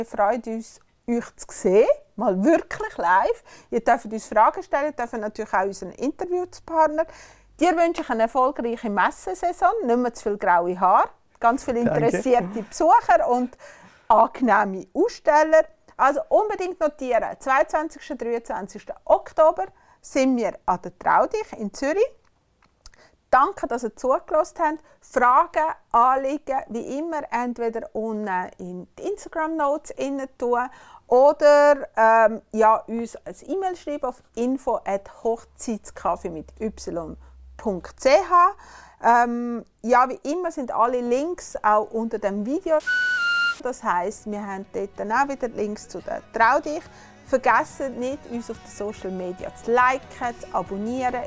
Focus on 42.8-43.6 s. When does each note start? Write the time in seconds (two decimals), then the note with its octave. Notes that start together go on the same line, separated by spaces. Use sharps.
42.87 F#6
43.18 F6